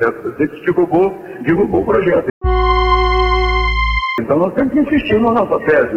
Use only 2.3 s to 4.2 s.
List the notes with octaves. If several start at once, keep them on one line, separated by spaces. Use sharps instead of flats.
A1 F#4 C6